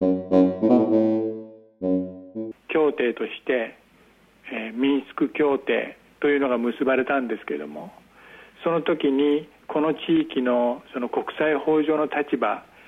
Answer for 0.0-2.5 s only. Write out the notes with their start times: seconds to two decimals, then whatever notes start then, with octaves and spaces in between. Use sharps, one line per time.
0.01 F#2
0.31 F#2
0.62 A2
0.70 B2
0.78 A2
0.91 A2
1.82 F#2
2.35 A2